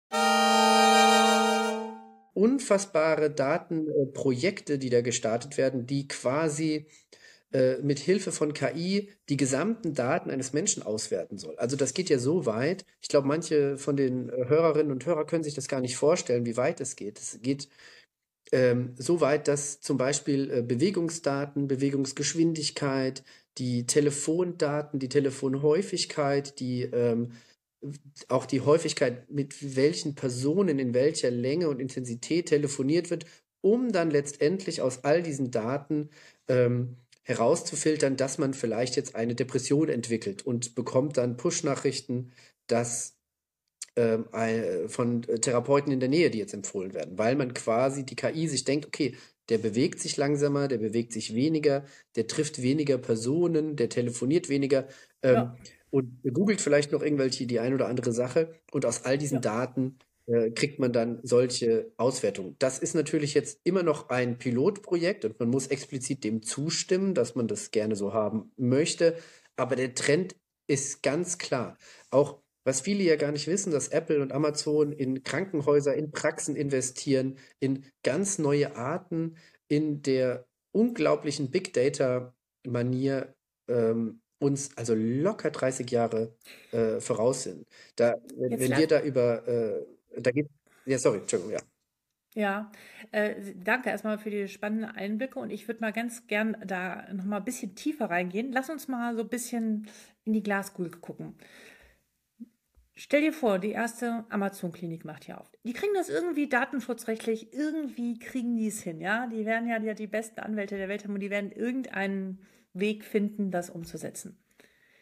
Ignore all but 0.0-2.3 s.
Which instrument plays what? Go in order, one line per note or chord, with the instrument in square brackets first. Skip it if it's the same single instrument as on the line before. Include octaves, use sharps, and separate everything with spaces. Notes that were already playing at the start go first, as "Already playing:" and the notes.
[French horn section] A3 [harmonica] A#4 D#5 [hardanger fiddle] G5